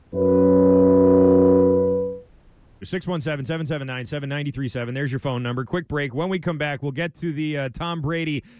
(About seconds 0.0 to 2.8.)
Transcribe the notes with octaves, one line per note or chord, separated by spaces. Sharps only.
F#2 B4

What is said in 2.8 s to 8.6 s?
617-779-7937. There's your phone number. Quick break. When we come back, we'll get to the uh, Tom Brady